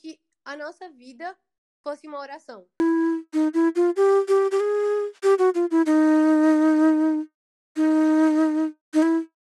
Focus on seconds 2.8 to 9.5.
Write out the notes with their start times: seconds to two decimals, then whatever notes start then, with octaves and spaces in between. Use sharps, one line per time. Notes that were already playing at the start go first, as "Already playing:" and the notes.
Already playing: E4
3.33 D#4
3.54 E4
3.76 F4
3.96 G4
4.28 G4
4.51 G4
4.60 G#4
5.23 G4
5.39 F#4
5.55 F4
5.71 E4
5.86 D#4
7.76 D#4
8.94 D#4
9.02 E4